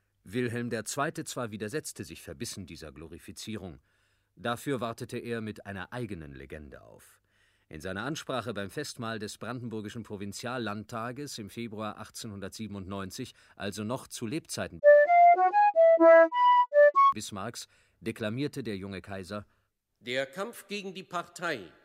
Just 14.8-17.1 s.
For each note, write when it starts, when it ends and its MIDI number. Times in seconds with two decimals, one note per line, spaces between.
14.84 15.03 74
15.06 15.32 77
15.35 15.48 66
15.52 15.68 80
15.75 15.94 76
16.00 16.23 64
16.33 16.61 83
16.73 16.88 74
16.95 17.07 85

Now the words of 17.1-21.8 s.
Bismarcks, deklamierte der junge Kaiser Der Kampf gegen die Partei,